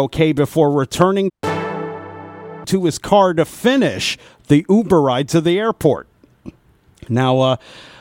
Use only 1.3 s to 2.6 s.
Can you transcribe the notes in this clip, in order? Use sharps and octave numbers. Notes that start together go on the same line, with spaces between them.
G2 E3 A4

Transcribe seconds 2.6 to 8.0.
to his car to finish the Uber ride to the airport. Now,